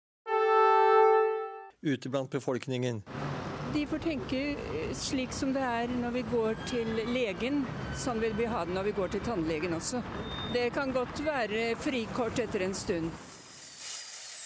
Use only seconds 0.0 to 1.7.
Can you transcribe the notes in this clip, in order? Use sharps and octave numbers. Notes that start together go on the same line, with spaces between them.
G4 A4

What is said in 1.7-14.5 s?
ute blant befolkningen. De får tenke slik som det er når vi går til legen. Sånn vil vi ha det når vi går til tannlegen også. Det kan godt være frikort etter en stund.